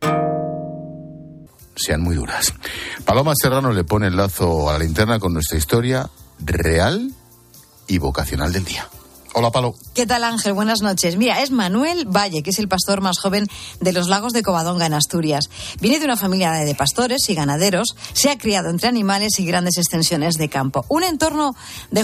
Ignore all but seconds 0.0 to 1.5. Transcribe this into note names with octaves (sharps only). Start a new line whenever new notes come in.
F2 D#3 A#3 D#4 F4